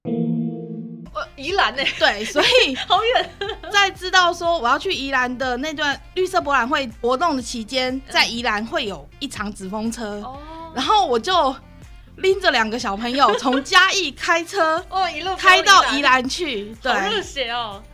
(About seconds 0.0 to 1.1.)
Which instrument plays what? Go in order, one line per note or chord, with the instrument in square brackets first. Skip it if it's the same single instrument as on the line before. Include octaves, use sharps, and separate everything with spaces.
[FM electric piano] E3 F3 A3 A#3